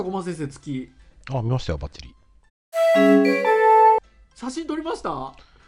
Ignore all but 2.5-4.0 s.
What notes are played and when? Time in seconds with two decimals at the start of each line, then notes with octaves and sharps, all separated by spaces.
2.74 E5
2.95 G3 C#4 G#4
3.25 B4 C#5 D7
3.45 A4 A5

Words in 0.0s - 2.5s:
小松先生月。あ見ましたよバッチリ。